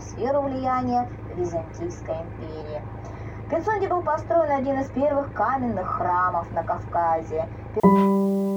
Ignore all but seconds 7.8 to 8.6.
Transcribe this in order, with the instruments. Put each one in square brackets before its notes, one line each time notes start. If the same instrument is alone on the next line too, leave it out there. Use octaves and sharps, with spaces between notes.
[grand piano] G3 B5